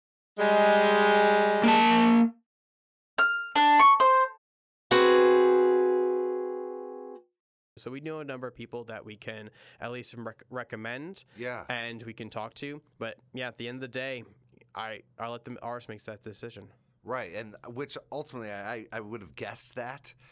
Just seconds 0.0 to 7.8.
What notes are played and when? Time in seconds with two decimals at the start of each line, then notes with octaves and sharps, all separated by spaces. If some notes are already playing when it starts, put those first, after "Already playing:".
0.38 G3 G#3
1.63 A#3 A5
3.18 F6
3.55 D4
3.79 C#6
4.00 C5
4.91 C4 F#4 G#4 B4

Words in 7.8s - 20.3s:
So we know a number of people that we can at least rec- recommend. Yeah. And we can talk to. But yeah, at the end of the day, I I let the artist make that decision. Right, and uh, which ultimately I, I would have guessed that,